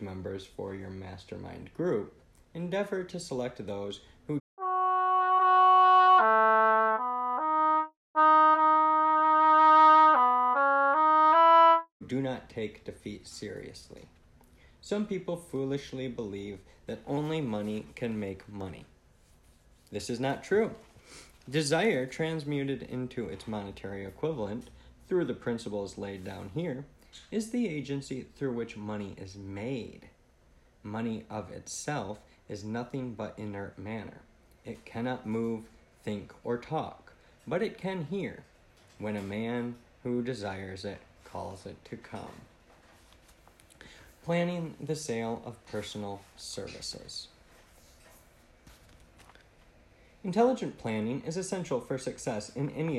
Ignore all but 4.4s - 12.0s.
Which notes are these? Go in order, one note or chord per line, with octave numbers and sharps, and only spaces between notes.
F#4
F#4
A3
B3
D#4
D#4
D#4
B3
C#4
D#4
E4